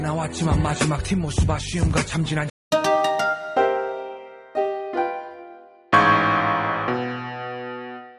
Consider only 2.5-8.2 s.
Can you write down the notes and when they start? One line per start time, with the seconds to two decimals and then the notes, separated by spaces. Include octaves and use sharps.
2.72 D#4
2.84 G4
3.04 A#5
3.19 F5
3.56 G4 A#4 C5 E5 G5
4.55 G4 D#5
4.93 F4 B4 G5
5.92 A1 G#2 F5 C#6 G6 G#6
6.88 B2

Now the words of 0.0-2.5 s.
나왔지만 마지막 뒷모습 아쉬움과 참진한